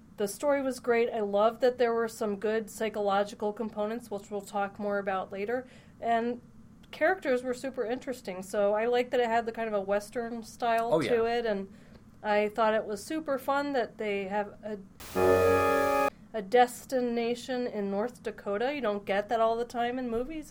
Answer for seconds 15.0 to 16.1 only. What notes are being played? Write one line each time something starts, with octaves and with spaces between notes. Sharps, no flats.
F#2 C#4 G#4 D5 G#5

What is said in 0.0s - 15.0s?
the story was great. I love that there were some good psychological components, which we'll talk more about later. And characters were super interesting. So I like that it had the kind of a Western style oh, to yeah. it. And I thought it was super fun that they have a,